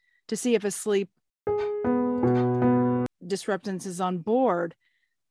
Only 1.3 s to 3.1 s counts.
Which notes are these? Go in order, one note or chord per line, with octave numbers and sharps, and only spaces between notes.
G#4
B3
B2
B3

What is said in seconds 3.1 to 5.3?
disruptance is on board,